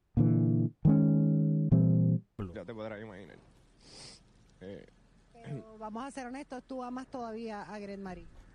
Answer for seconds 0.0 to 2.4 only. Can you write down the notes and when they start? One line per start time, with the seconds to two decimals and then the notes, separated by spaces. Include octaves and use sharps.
0.17 A#2 D3 E3
0.85 D#3 G#3 C#4
1.72 A#2 E3 G3 C4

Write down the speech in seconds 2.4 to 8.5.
ya te podrás imaginar. Eh, Pero vamos a ser honestos, tú amas todavía a Gret Marie.